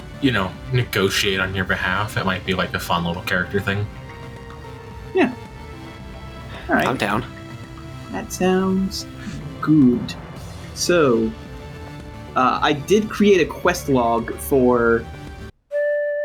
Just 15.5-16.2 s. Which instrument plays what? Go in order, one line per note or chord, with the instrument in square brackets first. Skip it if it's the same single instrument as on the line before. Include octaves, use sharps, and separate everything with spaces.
[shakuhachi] D5